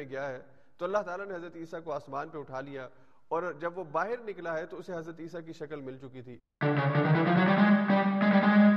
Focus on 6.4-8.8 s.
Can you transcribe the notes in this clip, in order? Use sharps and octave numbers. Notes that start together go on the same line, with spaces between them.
D3
C#3
D3
D#3
E3
F3
F#3
G3
G#3
G3
G#3
G3
G#3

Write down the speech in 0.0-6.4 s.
گیا ہے، تو اللہ تعالیٰ نے حضرت عیسیٰ کو آسمان پہ اٹھا لیا اور جب وہ باہر نکلا ہے تو اسے حضرت عیسیٰ کی شکل مل چکی تھی،